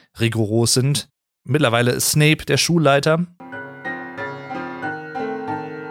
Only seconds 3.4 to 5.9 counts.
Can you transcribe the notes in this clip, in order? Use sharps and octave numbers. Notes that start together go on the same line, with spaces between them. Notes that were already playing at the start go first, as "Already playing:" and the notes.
Already playing: C#3 F3 C4
C#3 F#6
F3 C4 A#6
C#3 A6
F3 C4
D#3 F#6
A3 C4
D#3 A5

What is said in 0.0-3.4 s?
rigoros sind. Mittlerweile ist Snape der Schulleiter.